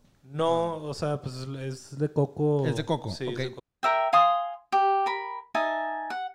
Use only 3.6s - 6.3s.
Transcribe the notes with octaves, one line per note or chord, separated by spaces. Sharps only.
A#4 E5 G5
F5 G#5 C6 D#6
G4
A#4 B5
D#4 E5 G#5 A5
F#5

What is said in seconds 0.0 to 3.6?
No, o sea, pues es de Coco. Es de Coco. Sí, ok, es de Coco.